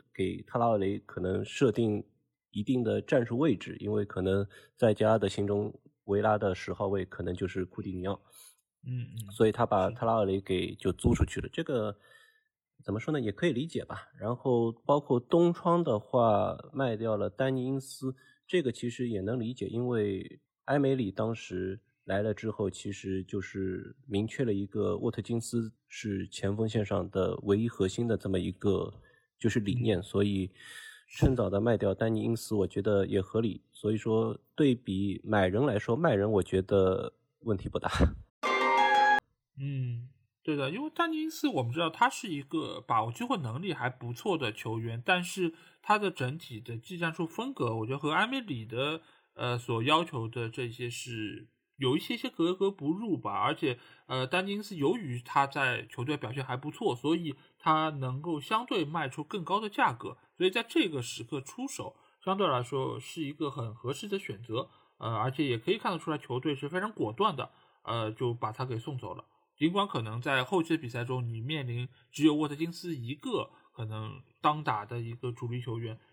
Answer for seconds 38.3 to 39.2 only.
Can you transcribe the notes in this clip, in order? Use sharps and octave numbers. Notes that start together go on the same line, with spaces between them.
G4 C5 D#5 D6
A#5
G#5
G#5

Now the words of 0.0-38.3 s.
给特拉奥雷可能设定一定的战术位置，因为可能在杰拉德心中。维拉的十号位可能就是库蒂尼奥，嗯嗯，所以他把特拉奥雷给就租出去了。这个怎么说呢？也可以理解吧。然后包括东窗的话，卖掉了丹尼因斯，这个其实也能理解，因为埃梅里当时来了之后，其实就是明确了一个沃特金斯是前锋线上的唯一核心的这么一个就是理念，所以。趁早的卖掉丹尼因斯，我觉得也合理。所以说，对比买人来说，卖人我觉得问题不大。